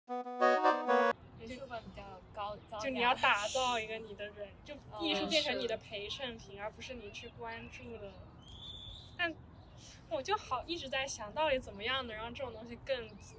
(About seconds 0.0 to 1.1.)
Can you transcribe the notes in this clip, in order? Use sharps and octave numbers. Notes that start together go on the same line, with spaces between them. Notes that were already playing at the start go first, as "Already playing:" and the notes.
B3
B3
F#4 C#5 D#5
D#4
C5 D5
B3
A#3 B4 C#5